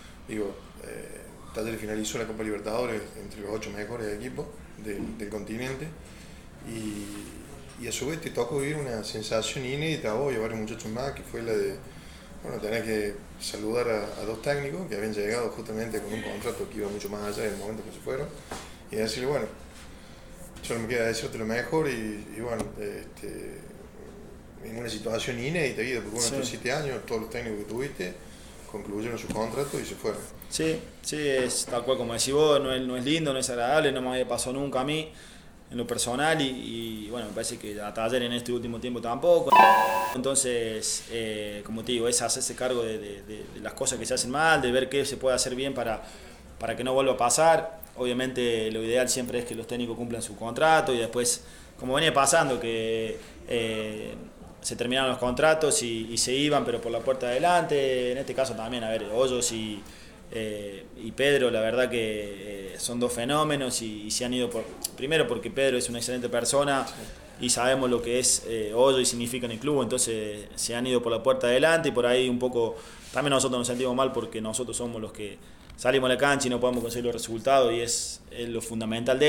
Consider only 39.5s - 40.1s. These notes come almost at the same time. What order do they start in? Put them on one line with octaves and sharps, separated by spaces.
B5 A5 G5 C#5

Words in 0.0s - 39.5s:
Digo, Talleres finalizó la Copa Libertadores entre los ocho mejores equipos del, del continente y y a su vez te tocó vivir una sensación inédita a vos y a varios muchachos más, que fue la de bueno, tener que saludar a, dos técnicos que habían llegado justamente con un contrato que iba mucho más allá del momento que se fueron, y decirle, bueno, solo me queda decirte lo mejor y, bueno, este, en una situación inédita, porque bueno, estos siete años, todos los técnicos que tuviste concluyeron su contrato y se fueron. Sí, sí, es tal cual como decís vos, no es, no es lindo, no es agradable, no me había pasado nunca a mí. En lo personal y, bueno, me parece que a Taller en este último tiempo tampoco,